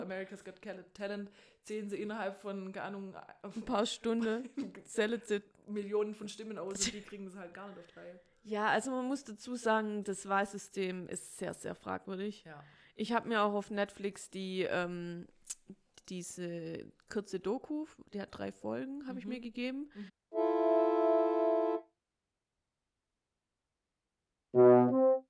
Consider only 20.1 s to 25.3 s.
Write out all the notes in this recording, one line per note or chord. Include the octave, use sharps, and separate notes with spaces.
E4 F4 A4 E5
B2
C4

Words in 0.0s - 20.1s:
oder America's Got Talent, zählen sie innerhalb von, keine Ahnung, Ein paar Stunden. Zählt sie. Millionen von Stimmen aus und die kriegen das halt gar nicht auf die Reihe. Ja, also man muss dazu sagen, das Wahlsystem ist sehr, sehr fragwürdig. Ja. Ich habe mir auch auf Netflix die ähm, diese kurze Doku, die hat drei Folgen, habe ich mir gegeben,